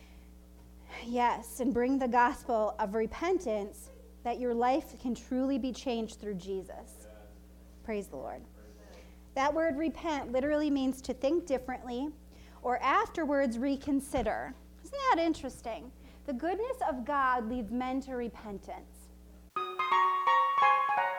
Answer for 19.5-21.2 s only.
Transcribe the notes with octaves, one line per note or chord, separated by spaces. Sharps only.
F#4 D#6
C6 D#6
F#4 A#5 C#6
C5 A#5 C#6
C#6
C5 G#5 C6
G#5
C#5 F#5 A#5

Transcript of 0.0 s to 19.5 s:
Yes, and bring the gospel of repentance that your life can truly be changed through Jesus. Praise the Lord. That word repent literally means to think differently or afterwards reconsider. Isn't that interesting? The goodness of God leads men to repentance.